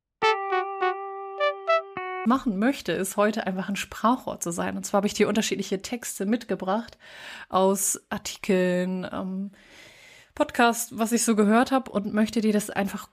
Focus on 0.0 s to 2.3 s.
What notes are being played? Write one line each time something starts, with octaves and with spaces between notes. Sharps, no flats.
G4 A4
F#4
F#4
D5
E5
F#4